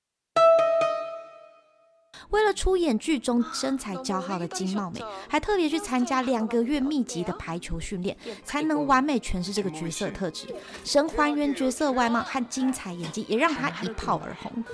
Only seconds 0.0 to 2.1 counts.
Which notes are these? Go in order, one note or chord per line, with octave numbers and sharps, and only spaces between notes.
E5
D#5
D#5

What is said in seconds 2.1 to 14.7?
为了出演剧中身材姣好的金茂美， 还特别去参加两个月密集的排球训练，才能完美诠释这个角色特质。神还原角色外貌和精彩演技，也让她一炮而红。